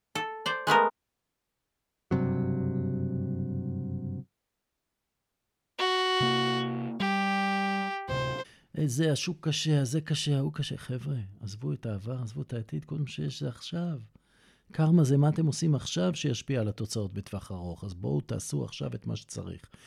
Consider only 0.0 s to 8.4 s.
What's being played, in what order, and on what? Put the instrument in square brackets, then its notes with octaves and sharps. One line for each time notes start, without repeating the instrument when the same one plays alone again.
[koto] A4
C5 D5
G#3 A3 B3 A#4
[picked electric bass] F#1 G2 C3 F#3
[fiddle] F#4
[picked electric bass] C3 A#3
[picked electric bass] G3 [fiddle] G4
[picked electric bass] D1 C3 [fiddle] C5